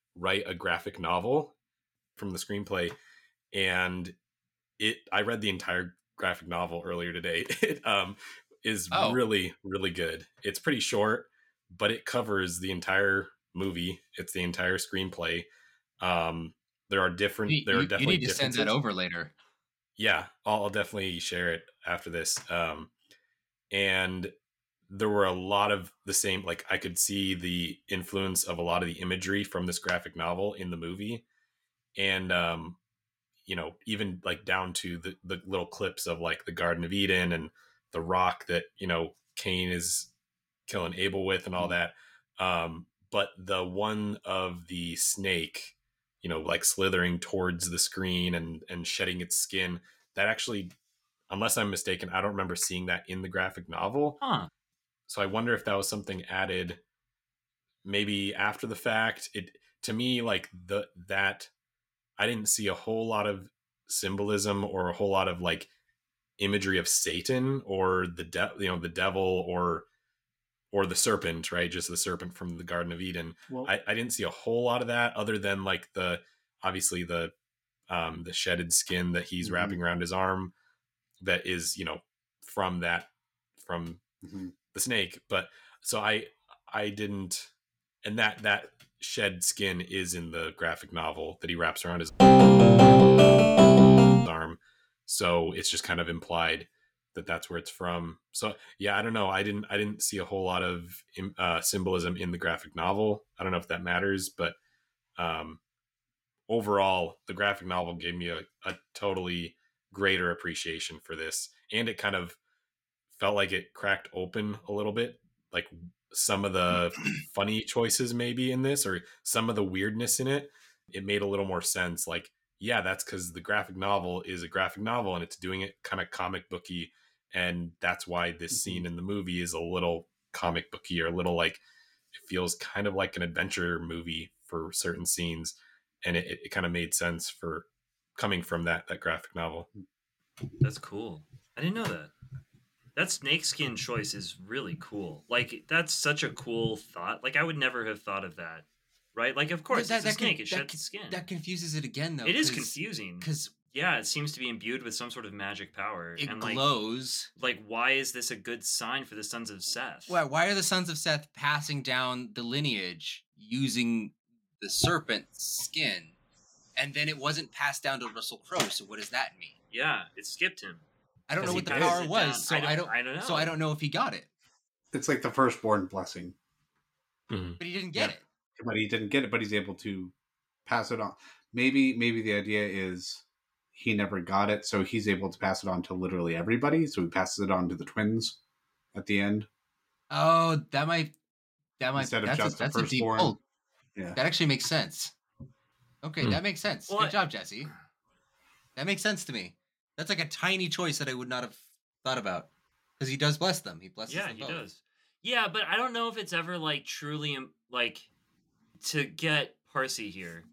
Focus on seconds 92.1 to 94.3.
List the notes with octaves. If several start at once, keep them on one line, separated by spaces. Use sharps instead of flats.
C2 C4
C2 A#3
A#2
C2 C4
C2
A3 D4
A3
C2 E4
C2
A#3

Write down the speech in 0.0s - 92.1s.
write a graphic novel from the screenplay, and it I read the entire graphic novel earlier today. It um, is Oh. really really good. It's pretty short, but it covers the entire movie. It's the entire screenplay. Um, there are different. You, there are you- you need to send that over later. Yeah, I'll, I'll definitely share it after this. Um, and there were a lot of the same. Like I could see the influence of a lot of the imagery from this graphic novel in the movie, and um, you know, even like down to the the little clips of like the Garden of Eden and the rock that you know Cain is killing Abel with and all that. Um, but the one of the snake, you know, like slithering towards the screen and and shedding its skin, that actually, unless I'm mistaken, I don't remember seeing that in the graphic novel. Huh. So I wonder if that was something added maybe after the fact. It to me like the that I didn't see a whole lot of symbolism or a whole lot of like imagery of Satan or the de- you know the devil or or the serpent, right? Just the serpent from the Garden of Eden. Well, I, I didn't see a whole lot of that other than like the obviously the um the shedded skin that he's Mhm. wrapping around his arm that is, you know, from that from mhm. the snake. But so I I didn't and that that shed skin is in the graphic novel that he wraps around his